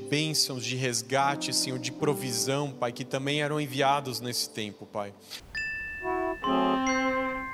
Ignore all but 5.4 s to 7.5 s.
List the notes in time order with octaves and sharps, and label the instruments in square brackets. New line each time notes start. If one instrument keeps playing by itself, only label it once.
[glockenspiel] A6 E7
[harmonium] E4 F#4
[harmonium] F#3 A3 G#4 [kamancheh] C4 [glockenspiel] C6
[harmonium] C5 [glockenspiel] G6 C7